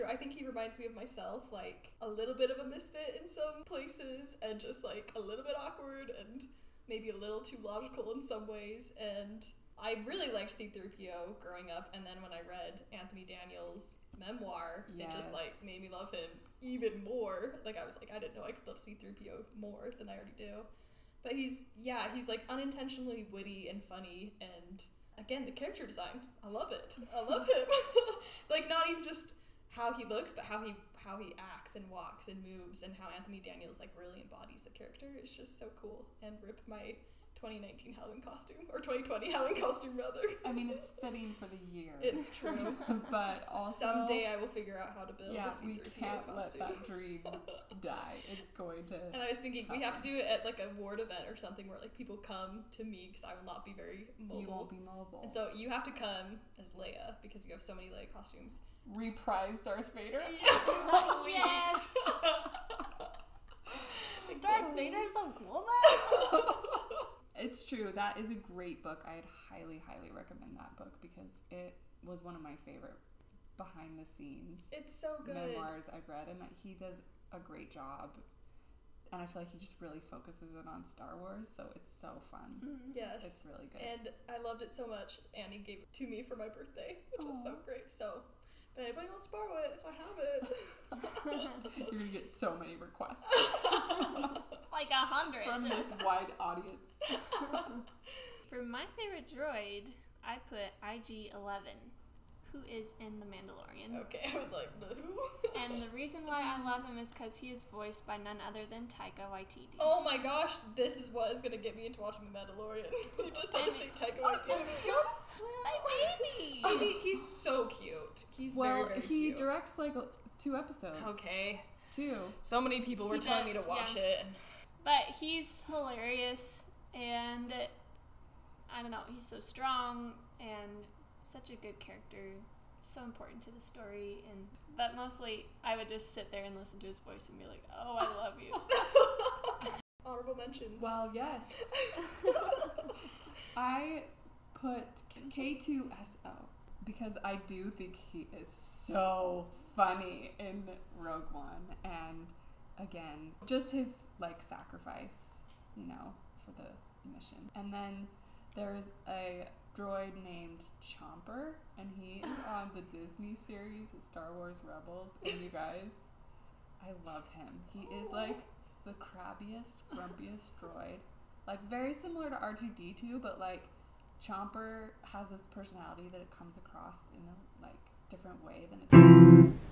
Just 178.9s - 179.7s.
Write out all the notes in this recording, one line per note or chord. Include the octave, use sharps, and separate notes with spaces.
C3 E3 F3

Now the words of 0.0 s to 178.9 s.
I think he reminds me of myself, like a little bit of a misfit in some places and just like a little bit awkward and maybe a little too logical in some ways. And I really liked C3PO growing up, and then when I read Anthony Daniels' memoir, it just like made me love him even more. Like I was like, I didn't know I could love C3PO more than I already do. But he's yeah, he's like unintentionally witty and funny and again the character design. I love it. I love him. like not even just how he looks, but how he how he acts and walks and moves and how Anthony Daniels like really embodies the character is just so cool. And rip my 2019 Halloween costume or 2020 Halloween costume rather. I mean, it's fitting for the year. It's true. but also Someday I will figure out how to build a yeah, C3PO we can't let that dream die. It's going to. And I was thinking we have to do it at like a ward event or something where like people come to me because I will not be very mobile. You won't be mobile. And so you have to come as Leia because you have so many Leia costumes. reprise Darth Vader. Yes! Darth Vader's a woman? It's true. That is a great book. I'd highly, highly recommend that book because it was one of my favorite behind the scenes It's so good. memoirs I've read, and he does a great job. And I feel like he just really focuses it on Star Wars, so it's so fun. Mm-hmm. Yes. It's really good. And I loved it so much. Annie gave it to me for my birthday, which was so great. So, if anybody wants to borrow it, I have it. You're gonna get so many requests Like a hundred. from this wide audience. For my favorite droid, I put IG 11, who is in The Mandalorian. okay, I was like, no. And the reason why I love him is because he is voiced by none other than Taika Waititi. Oh my gosh, this is what is gonna get me into watching The Mandalorian. you just had to say Taika oh, Waititi. Oh, my baby! He- he's so cute. He's well, very, very he cute. directs like two episodes. Okay. Two. So many people were He telling me to watch yeah. it. But he's hilarious and I don't know, he's so strong and such a good character, so important to the story and but mostly I would just sit there and listen to his voice and be like, "Oh, I love you." honorable mentions. Well, yes. I put K2SO because I do think he is so funny in Rogue One and again, just his like sacrifice, you know, for the mission. And then there's a droid named Chomper and he is on the Disney series Star Wars Rebels and you guys I love him. He is like the crabbiest, grumpiest droid. Like very similar to R2D2, but like Chomper has this personality that it comes across in a like different way than it